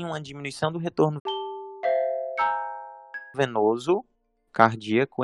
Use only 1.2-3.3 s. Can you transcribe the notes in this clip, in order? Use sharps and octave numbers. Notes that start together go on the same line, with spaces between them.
G4 A5 G7
C5 E5 F5
G#5 A#5 E6 G6 C#7
G#6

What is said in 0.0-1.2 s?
uma diminuição do retorno